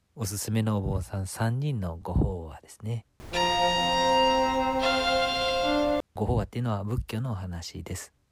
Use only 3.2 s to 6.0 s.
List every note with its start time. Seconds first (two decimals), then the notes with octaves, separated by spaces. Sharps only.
3.33 F3 A#5
3.80 C4
4.80 C5 F5
5.64 D4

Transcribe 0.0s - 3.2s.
おすすめのお坊さん3人のご法話ですね。